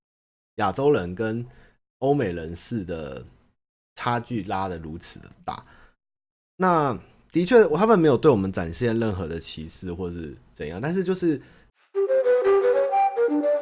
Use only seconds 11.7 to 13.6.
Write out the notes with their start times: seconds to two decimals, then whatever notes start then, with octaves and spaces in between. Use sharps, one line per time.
11.95 G4
12.08 C5
12.24 B4
12.44 G4
12.62 B4
12.74 C#5
12.91 G5
13.16 A#4
13.29 D4
13.42 D5